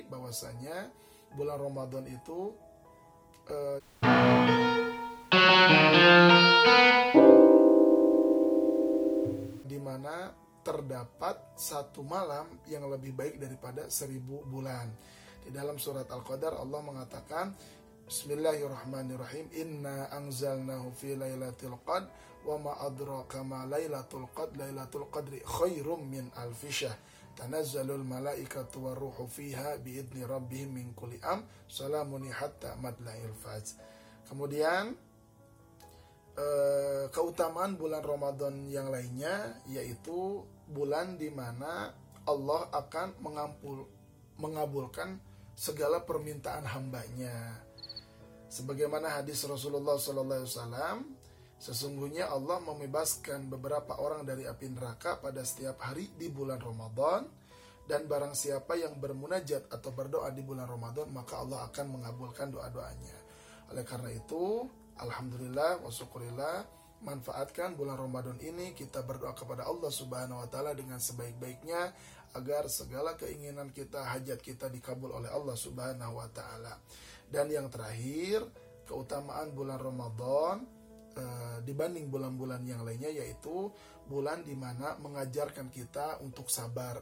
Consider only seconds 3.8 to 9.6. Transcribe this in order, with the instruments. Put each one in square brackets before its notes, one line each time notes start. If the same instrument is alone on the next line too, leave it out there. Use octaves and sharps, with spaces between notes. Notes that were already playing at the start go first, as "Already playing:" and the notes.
[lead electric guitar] B1 [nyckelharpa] B3
[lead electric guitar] A#4
[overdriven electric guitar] F#3
F#3
D#3
F3
A#4
B3
[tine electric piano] C#4 D#4 E4 G4 B4 C5